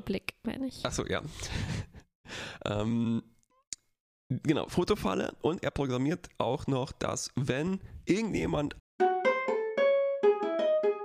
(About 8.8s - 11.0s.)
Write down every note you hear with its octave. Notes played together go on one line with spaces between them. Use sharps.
F#4
C5
A4
C#5
G#4
E4
D#5
G#4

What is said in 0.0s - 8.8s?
Blick, meine ich. Achso, ja. ähm, Genau, Fotofalle und er programmiert auch noch, dass wenn irgendjemand